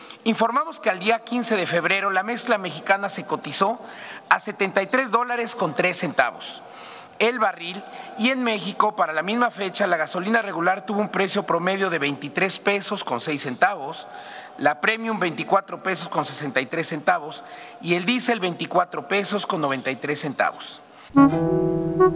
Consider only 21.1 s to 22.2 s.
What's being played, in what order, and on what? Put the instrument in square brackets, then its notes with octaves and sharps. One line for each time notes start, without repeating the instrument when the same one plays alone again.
[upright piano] D#3 [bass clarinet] C#4
[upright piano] E3
F#3
[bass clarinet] F#4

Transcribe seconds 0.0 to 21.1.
informamos que al día 15 de febrero la mezcla mexicana se cotizó a 73 dólares con 3 centavos el barril y en México para la misma fecha la gasolina regular tuvo un precio promedio de 23 pesos con 6 centavos, la Premium 24 pesos con 63 centavos y el diésel 24 pesos con 93 centavos.